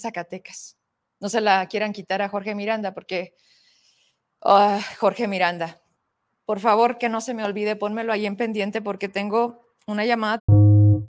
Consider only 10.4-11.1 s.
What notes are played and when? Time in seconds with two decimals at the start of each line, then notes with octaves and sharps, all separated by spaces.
10.48 G#2